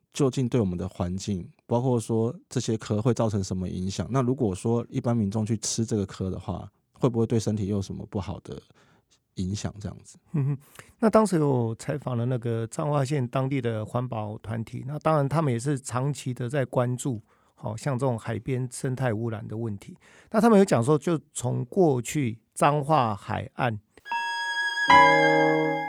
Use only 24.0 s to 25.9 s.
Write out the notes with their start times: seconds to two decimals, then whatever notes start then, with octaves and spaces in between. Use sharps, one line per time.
24.12 A#5 G#6
24.90 D#3 C#4 G#5 B5 C7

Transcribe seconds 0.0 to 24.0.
究竟对我们的环境，包括说这些壳会造成什么影响？那如果说一般民众去吃这个壳的话，会不会对身体有什么不好的影响？这样子。嗯哼，那当时有采访了那个彰化县当地的环保团体，那当然他们也是长期的在关注，好像这种海边生态污染的问题。那他们有讲说，就从过去彰化海岸。